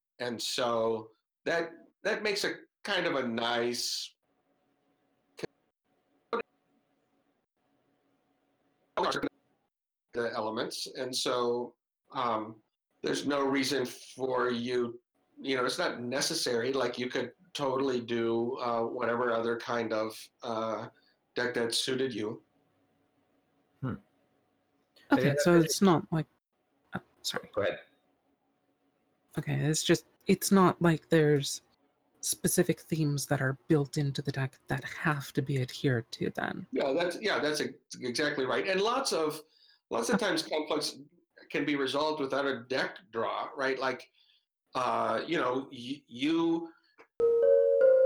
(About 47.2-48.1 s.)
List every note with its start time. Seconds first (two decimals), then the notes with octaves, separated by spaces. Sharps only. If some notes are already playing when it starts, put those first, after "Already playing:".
Already playing: A#4
47.43 C#5
47.81 C5